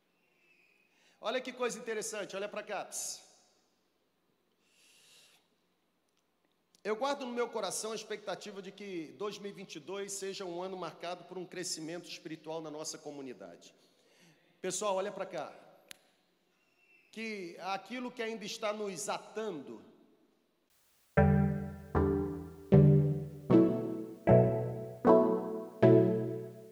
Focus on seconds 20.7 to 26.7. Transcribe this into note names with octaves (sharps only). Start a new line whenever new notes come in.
E2 D3 G3
E2 D3 G3
E2 D3 G3
B2 F#3 A3 E4
B2 F#3 A3 E4
B2 F#3 A3 E4
B2 F#3 A3 E4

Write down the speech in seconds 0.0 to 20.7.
Olha que coisa interessante, olha para cá. Eu guardo no meu coração a expectativa de que 2022 seja um ano marcado por um crescimento espiritual na nossa comunidade. Pessoal, olha para cá. Que aquilo que ainda está nos atando,